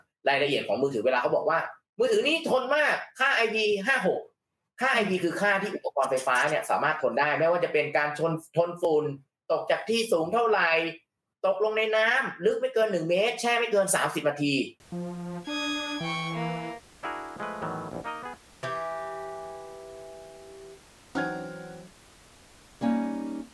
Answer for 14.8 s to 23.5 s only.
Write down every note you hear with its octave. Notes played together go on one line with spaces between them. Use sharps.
F3
D4 D#6 G#6
E3 G5 C#6
A#3
D4 E4 F#4 G#4 A#4
F3 G#3 A3 B4
E2 A2 D#3 E3 F#3
A#1 E2
A#3 D#4 A#4 D#5
B3 G#4
E3 G4
E3 F#3 C4 C#4 D#4 F#5 F6 G#6
G3 A#3 C#4 D#4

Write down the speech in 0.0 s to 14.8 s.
รายละเอียดของมือถือเวลาเขาบอกว่า มือถือนี้ทนมากค่า IP ห้าหก ค่า IP คือค่าที่อุปกรณ์ไฟฟ้าเนี่ย สามารถทนได้ไม่ว่าจะเป็นการชนทนฝุ่น ตกจากที่สูงเท่าไหร่ตกลงในน้ำลึกไม่เกินหนึ่งเมตร แช่ไม่เกินสามสิบนาที